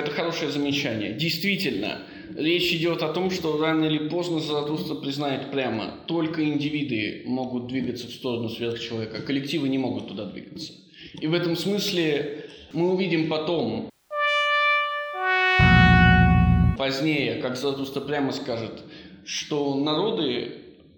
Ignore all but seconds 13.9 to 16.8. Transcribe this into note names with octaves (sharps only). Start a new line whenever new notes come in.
D5
F#4
E1 A#1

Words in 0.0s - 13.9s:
Это хорошее замечание. Действительно, Речь идет о том, что рано или поздно Заратустра признает прямо, только индивиды могут двигаться в сторону сверхчеловека, коллективы не могут туда двигаться. И в этом смысле мы увидим потом,